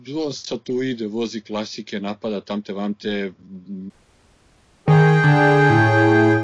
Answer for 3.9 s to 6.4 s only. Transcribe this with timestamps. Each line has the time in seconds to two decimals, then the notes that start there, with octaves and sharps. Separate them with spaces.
4.88 D#3 G#4 G5
5.24 D3
5.69 A2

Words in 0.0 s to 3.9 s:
on sad tu ide, vozi klasike, napada tamte vamte,